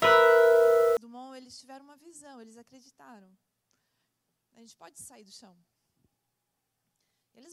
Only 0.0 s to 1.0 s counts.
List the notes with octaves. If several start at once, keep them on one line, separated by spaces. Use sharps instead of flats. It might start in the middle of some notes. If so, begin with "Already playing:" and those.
A#4 B4 E5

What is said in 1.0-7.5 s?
Dumont, eles tiveram uma visão, eles acreditaram. A gente pode sair do chão. Eles